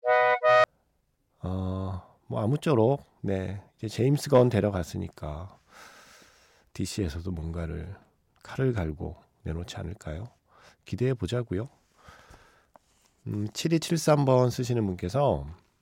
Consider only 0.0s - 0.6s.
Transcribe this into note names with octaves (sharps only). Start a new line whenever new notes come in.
B4 D#5 F#5
B4 D#5 F#5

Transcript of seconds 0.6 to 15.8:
어, 뭐 아무쪼록 네 이제 제임스 건 데려갔으니까 DC에서도 뭔가를 칼을 갈고 내놓지 않을까요? 기대해 보자고요. 음, 7273번 쓰시는 분께서